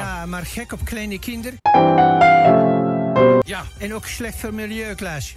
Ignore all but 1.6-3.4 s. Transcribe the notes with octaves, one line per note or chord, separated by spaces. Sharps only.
G#5
G2 E3 G3 C4 G5
F#5
F5
C3 F3 A3 C#4 E5
B2 G3 C4 C5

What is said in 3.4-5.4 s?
Ja. En ook slecht voor milieu, Klaas.